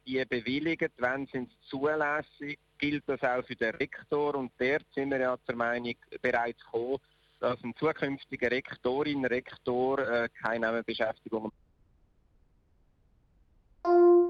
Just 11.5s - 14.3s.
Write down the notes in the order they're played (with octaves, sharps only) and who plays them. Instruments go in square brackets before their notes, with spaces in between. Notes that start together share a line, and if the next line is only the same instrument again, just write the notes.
[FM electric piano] F4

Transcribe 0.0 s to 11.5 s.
die bewilligt, wenn sind sie zulässig, gilt das auch für den Rektor? Und dort sind wir ja zur Meinung bereits gekommen, dass ein zukünftiger Rektorin, Rektor äh, keine Nebenbeschäftigungen